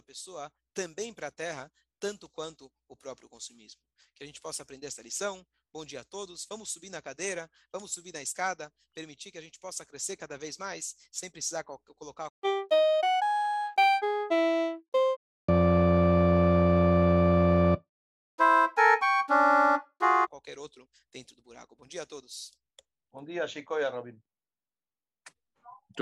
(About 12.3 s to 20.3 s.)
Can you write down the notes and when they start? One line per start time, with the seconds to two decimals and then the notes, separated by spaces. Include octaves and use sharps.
12.44 G4
12.71 D#5
13.03 F#5
13.22 G#5
13.78 G5
14.02 G#4
14.31 E4
14.94 C5
15.48 F2 D5
18.40 E4 C5
18.77 A4 A#4 G#5
19.02 G5 C#6
19.29 C#4 D4
20.01 F4 F#4 G#4